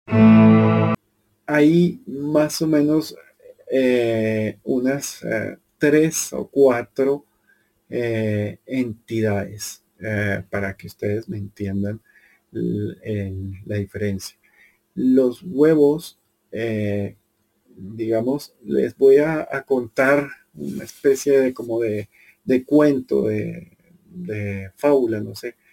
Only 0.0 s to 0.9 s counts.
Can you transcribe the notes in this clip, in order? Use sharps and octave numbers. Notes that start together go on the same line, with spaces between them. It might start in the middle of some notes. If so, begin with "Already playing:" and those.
A2 E3 A3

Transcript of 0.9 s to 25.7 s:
hay más o menos eh, unas tres o cuatro entidades para que ustedes me entiendan la diferencia. Los huevos, digamos, les voy a, contar una especie de como de, cuento, de, de fábula, no sé,